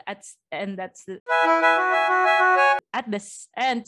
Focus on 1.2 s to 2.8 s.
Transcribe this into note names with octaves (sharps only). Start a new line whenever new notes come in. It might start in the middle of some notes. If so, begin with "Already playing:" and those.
B4 E5 G#5
E4
B4 E5 G#5
F#4
E5 G#5
F#4
E5 G#5
F#4
C#5 G#5